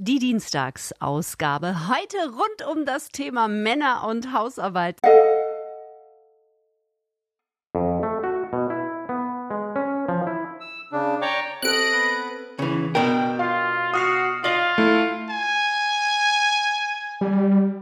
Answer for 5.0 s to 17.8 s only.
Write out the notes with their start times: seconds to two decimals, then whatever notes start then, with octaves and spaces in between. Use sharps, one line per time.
5.04 A4 D#5 F5 F#5
7.75 F2
8.03 A3
8.24 F#4
8.53 B2
8.70 E4
9.09 B3
9.51 G#3
9.76 C#4
10.09 F3
10.27 E4
10.60 E6
10.92 C#3 D4
11.22 C#5 D5 G5 A#5 C#6 D6
11.62 C4 A4 D#5 F#6 D7
11.93 B3 B4
12.59 C#3 E3
12.95 B2 D4 A#4 G5
13.39 F4 F5
13.94 F#4 D#6 F6 C7
14.44 F4 D5 D#5 F5
14.78 A3 E4
15.29 G#5
17.21 G3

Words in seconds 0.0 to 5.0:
Die Dienstagsausgabe. Heute rund um das Thema Männer und Hausarbeit.